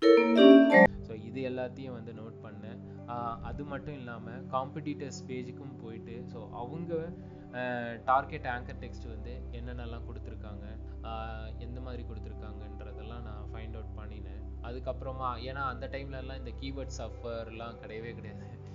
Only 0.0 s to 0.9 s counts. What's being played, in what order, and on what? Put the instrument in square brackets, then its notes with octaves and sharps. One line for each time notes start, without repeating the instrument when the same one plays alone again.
[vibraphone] E4 A4 A#4 C#5
A#3
C#4 D4 G4 D5 E5
E5
F#3 G#3 C5 D5 A5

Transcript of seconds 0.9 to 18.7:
ஸோ இது எல்லாத்தையும் வந்து நோட் பண்ணேன். அது மட்டும் இல்லாமல் காம்படிட்டர்ஸ் பேஜுக்கும் போயிட்டு ஸோ அவங்க டார்கெட் ஆங்கர் டெக்ஸ்ட் வந்து என்னென்னலாம் கொடுத்துருக்காங்க எந்த மாதிரி கொடுத்துருக்காங்கன்றதெல்லாம் நான் ஃபைண்ட் அவுட் பண்ணினேன். அதுக்கப்புறமா ஏன்னா அந்த டைம்லலாம் இந்த கீபோர்ட் சஃபர்லாம் கிடையவே கிடையாது.